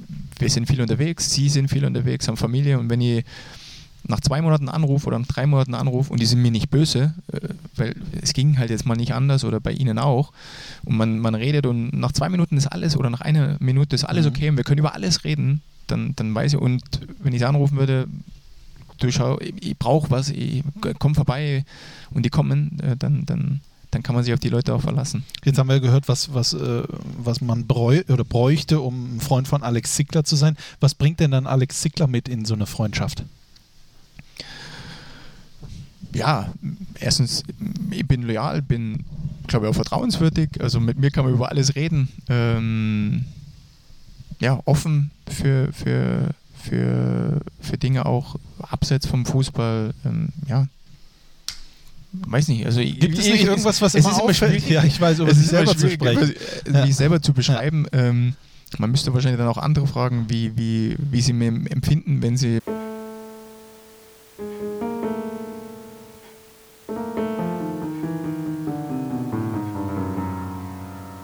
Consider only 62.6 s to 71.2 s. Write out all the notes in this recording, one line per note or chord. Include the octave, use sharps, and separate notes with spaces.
A3
G#3
G#3
A#3
A3
A3
A#3
A3
F3
D#3
D#3
E3
D#3
D#3
D3
C3
B2
A2
G#2
G2
G2
F#2
F#2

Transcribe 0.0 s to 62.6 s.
wir sind viel unterwegs, sie sind viel unterwegs, haben Familie und wenn ich nach zwei Monaten anrufe oder nach drei Monaten anrufe und die sind mir nicht böse, äh, weil es ging halt jetzt mal nicht anders oder bei ihnen auch und man, man redet und nach zwei Minuten ist alles oder nach einer Minute ist alles mhm. okay und wir können über alles reden, dann, dann weiß ich und wenn ich sie anrufen würde, du schau, ich brauche was, ich komm vorbei und die kommen, äh, dann, dann, dann kann man sich auf die Leute auch verlassen. Jetzt haben wir gehört, was, was, äh, was man bräu oder bräuchte, um ein Freund von Alex Sickler zu sein. Was bringt denn dann Alex Sickler mit in so eine Freundschaft? Ja, erstens, ich bin loyal, bin, glaube ich, auch vertrauenswürdig. Also mit mir kann man über alles reden. Ähm, ja, offen für, für, für, für Dinge auch abseits vom Fußball. Ähm, ja, weiß nicht. Also gibt es nicht irgendwas, was immer auffällt? Ja, ich weiß, über sich selber zu sprechen, ja. mich selber zu beschreiben. Ähm, man müsste wahrscheinlich dann auch andere fragen, wie, wie, wie sie mir empfinden, wenn sie